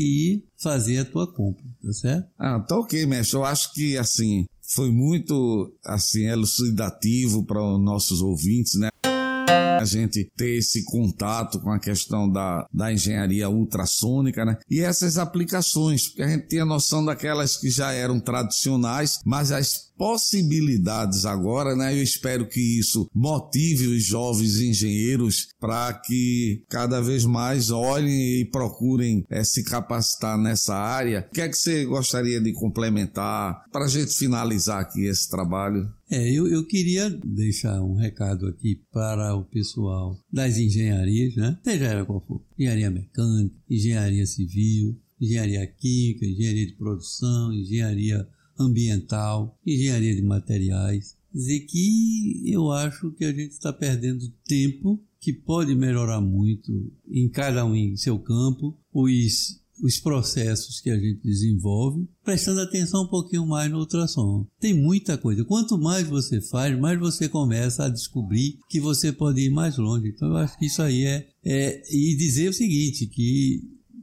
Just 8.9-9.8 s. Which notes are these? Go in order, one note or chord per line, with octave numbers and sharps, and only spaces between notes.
C4
F3